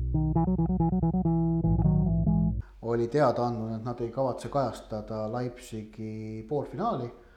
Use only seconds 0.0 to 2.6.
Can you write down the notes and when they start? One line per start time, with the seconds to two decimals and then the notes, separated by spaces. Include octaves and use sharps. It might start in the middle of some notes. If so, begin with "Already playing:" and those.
Already playing: B1
0.14 D#3
0.35 E3
0.47 F#3
0.58 E3
0.69 F#3
0.80 E3
0.92 F#3
1.03 E3
1.13 F#3
1.25 E3
1.63 A#1 G#2 E3
1.79 E3
1.84 D#3 F#3
2.06 E3
2.26 E3 G#3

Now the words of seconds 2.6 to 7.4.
oli teada andnud, et nad ei kavatse kajastada Leipzigi poolfinaali,